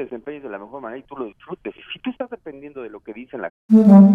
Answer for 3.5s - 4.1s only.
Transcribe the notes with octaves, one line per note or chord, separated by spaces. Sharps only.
A3
G3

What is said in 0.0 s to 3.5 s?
desempeñes de la mejor manera y tú lo disfrutes. Si tú estás dependiendo de lo que dice la